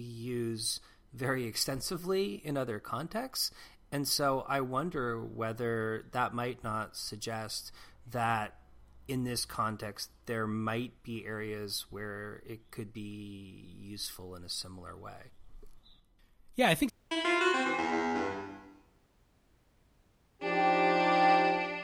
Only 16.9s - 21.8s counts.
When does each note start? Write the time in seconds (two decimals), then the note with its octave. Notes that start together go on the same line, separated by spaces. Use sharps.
17.11 E4
17.24 F4
17.41 F#4
17.54 C4
17.66 E3
17.78 E2
17.92 E2
18.14 G2
20.42 F3 D4 D#4 G4